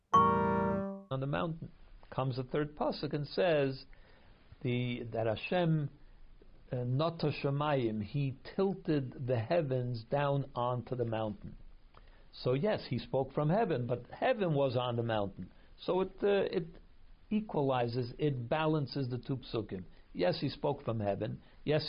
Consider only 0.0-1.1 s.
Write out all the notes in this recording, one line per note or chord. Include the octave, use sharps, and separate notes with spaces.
E1 E2 A2 G3 A#4 C#6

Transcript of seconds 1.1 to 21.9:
on the mountain? Comes a third pasuk and says, the that Hashem uh, nata shemayim, He tilted the heavens down onto the mountain. So yes, He spoke from heaven, but heaven was on the mountain. So it uh, it equalizes, it balances the two psukim. Yes, he spoke from heaven. Yes,